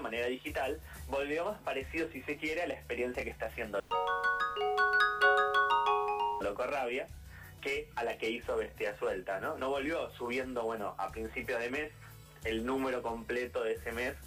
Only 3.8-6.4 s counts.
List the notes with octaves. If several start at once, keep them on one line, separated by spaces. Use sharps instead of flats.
A#4 C#5 F#5 A#5 D#6
C#6 F#6
C#6 F#6
D#6 G#6
G#4 F#5
C#6 F#6
F#6
D#6 G#6
G#4 C#5 F#5 C#6 F#6
D#6 G#6
C#6 F#6
A#5 D#6
G#4 F#5 G#5 C#6
G#5
A#5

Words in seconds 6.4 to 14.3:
Loco Rabia, que a la que hizo Bestia Suelta, ¿no? No volvió subiendo, bueno, a principio de mes el número completo de ese mes